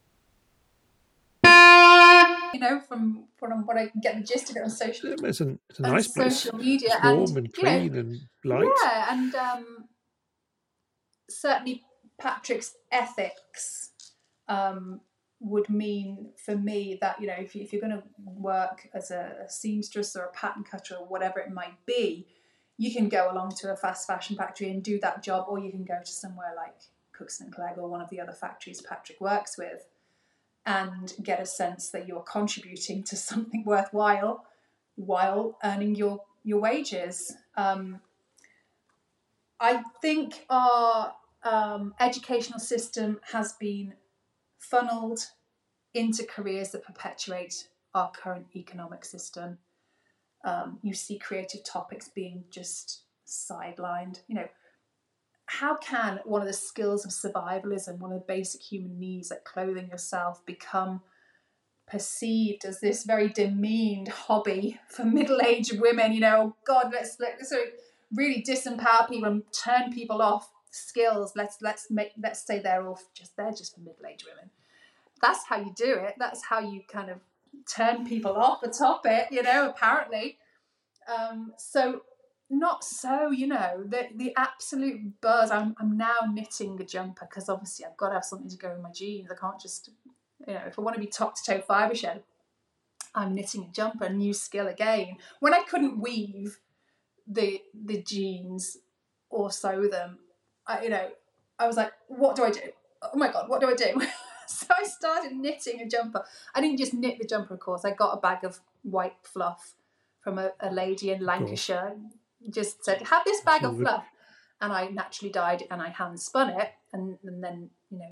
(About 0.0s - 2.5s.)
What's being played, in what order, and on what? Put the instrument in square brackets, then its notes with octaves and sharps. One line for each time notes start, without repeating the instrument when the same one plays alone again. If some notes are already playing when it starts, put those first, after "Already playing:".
[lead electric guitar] F4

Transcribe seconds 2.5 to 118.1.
You know, from from what I get the gist of it on social. Yeah, it's, an, it's a nice place. Social media, it's warm and, and clean know, and light. Yeah, and um, certainly Patrick's ethics um, would mean for me that you know if, you, you're going to work as a, seamstress or a pattern cutter or whatever it might be, you can go along to a fast fashion factory and do that job, or you can go to somewhere like Cookson and Clegg or one of the other factories Patrick works with, and get a sense that you're contributing to something worthwhile while earning your your wages. Um, I think our um, educational system has been funneled into careers that perpetuate our current economic system. Um, you see creative topics being just sidelined. You know, how can one of the skills of survivalism, one of the basic human needs, like clothing yourself, become perceived as this very demeaned hobby for middle-aged women? You know, God, let's let's really disempower people and turn people off skills let's let's make let's say they're all just they're just for middle-aged women. That's how you do it. That's how you kind of turn people off the topic you know apparently. Um, so not so you know the the absolute buzz i'm, I'm now knitting a jumper because obviously i've got to have something to go in my jeans. I can't just you know if i want to be top to toe fibre shed i'm knitting a jumper new skill again. When i couldn't weave the the jeans or sew them I, you know, I was like, what do I do? Oh my god, what do I do? so I started knitting a jumper. I didn't just knit the jumper, of course. I got a bag of white fluff from a, a lady in Lancashire. Just said, have this bag of fluff. And I naturally dyed it and I hand spun it and, and then, you know,